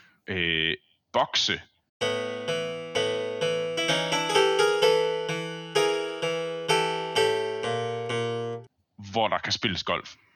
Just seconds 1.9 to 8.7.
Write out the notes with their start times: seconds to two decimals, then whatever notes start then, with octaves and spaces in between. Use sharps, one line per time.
2.01 A2 B3
2.48 E3
2.95 A2 B3
3.41 E3
3.78 E4
3.88 E3 C#4 D#4
4.12 D4 E4
4.29 G#4
4.35 E3 G4 A4
4.59 G#4 A#4
4.82 E3 A4 B4
5.29 E3
5.75 E3 G#4 A#4
6.22 E3
6.69 E3 G4 A4
7.16 A2 G4 A4
7.63 A#2
8.10 A#2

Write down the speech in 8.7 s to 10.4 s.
hvor der kan spilles golf.